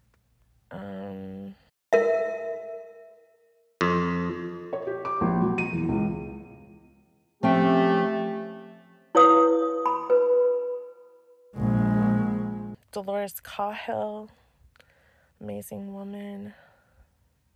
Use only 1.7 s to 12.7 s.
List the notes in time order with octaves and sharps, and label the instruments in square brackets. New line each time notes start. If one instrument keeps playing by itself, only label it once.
[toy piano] A#4 E5
[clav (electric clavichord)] F2
[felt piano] C#5
G4
D6
A#1
F#3
D#7
E2
C#2
[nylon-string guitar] F3 C4 G5 [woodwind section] A3 [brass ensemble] C#4 G4
[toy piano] E4 B4 C#5 F5 D#6
B5
B4
[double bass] A#1 G#3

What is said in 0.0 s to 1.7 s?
Um,